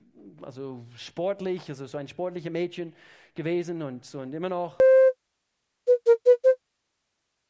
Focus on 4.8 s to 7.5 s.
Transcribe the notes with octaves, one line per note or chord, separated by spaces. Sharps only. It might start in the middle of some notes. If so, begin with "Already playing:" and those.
Already playing: C5
B4
A#4
B4
C5